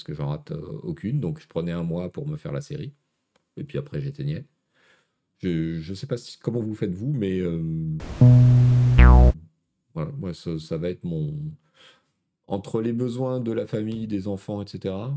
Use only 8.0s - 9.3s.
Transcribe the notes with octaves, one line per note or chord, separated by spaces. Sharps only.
B2
B1